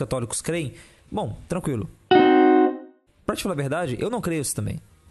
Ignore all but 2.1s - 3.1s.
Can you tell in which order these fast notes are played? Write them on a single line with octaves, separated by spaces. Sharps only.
F#4 D#4 C4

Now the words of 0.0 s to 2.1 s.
católicos creem, bom, tranquilo.